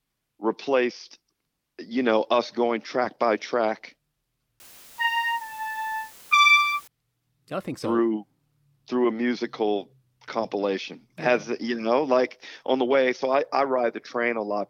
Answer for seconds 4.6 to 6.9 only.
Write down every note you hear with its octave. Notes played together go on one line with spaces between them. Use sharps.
A#5
A5
D6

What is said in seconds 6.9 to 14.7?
I think so. Through through a musical compilation yeah. has you know like on the way so I, I ride the train a lot